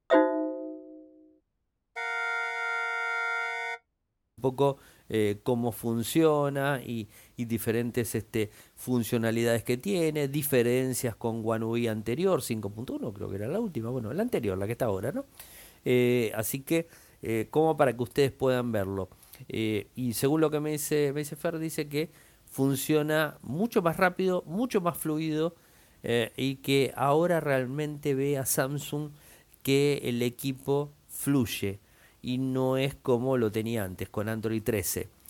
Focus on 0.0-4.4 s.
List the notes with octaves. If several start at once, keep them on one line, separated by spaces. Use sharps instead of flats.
D#4 F#4 C5 E5 D#6
A#4 F5 F#5